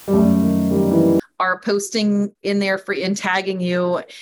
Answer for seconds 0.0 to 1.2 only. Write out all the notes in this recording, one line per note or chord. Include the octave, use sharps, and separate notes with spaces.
G3
F#2 A3
D#3
D#3 G3
E3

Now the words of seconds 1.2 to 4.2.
are posting in there for and tagging you.